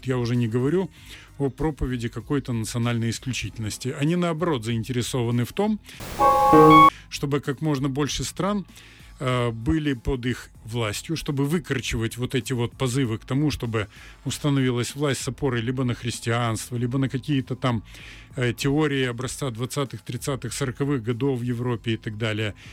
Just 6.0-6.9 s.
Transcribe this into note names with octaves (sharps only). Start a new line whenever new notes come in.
C5 C#5 G#5
D#3
C#6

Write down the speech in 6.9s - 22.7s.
чтобы как можно больше стран были под их властью, чтобы выкорчевать вот эти вот позывы к тому, чтобы установилась власть с опорой либо на христианство, либо на какие-то там э, теории образца 20-х, 30-х, 40-х годов в Европе и так далее.